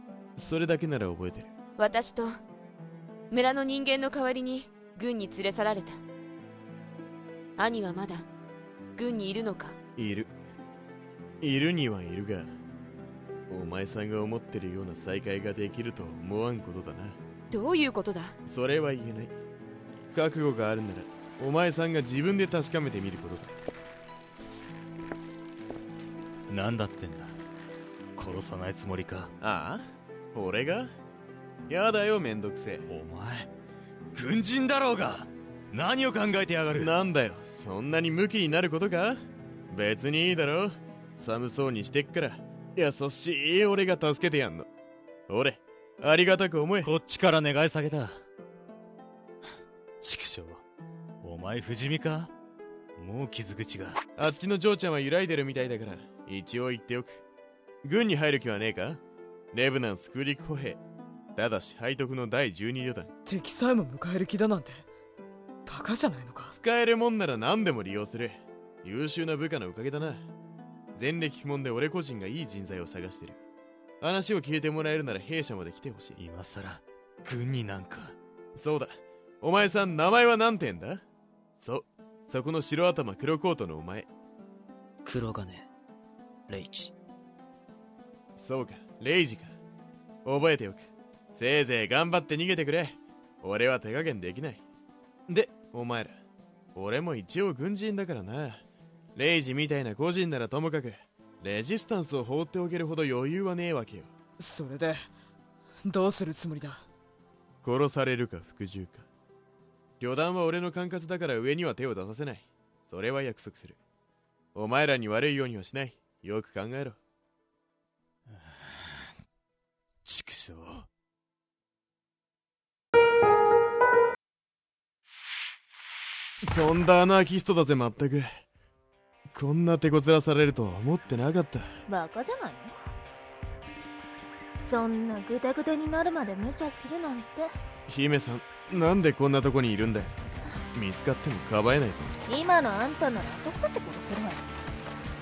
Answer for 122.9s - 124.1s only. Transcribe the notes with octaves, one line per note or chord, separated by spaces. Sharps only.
A#4
G#4
A#4
B4
A#4